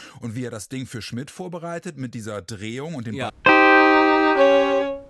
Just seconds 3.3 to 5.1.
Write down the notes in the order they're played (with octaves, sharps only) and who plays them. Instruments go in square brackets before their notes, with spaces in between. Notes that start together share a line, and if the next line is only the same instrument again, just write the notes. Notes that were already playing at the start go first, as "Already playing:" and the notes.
[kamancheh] D#4 [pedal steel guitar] G4 C5
[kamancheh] C#4 C#5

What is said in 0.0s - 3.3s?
Und wie er das Ding für Schmidt vorbereitet mit dieser Drehung und den ja.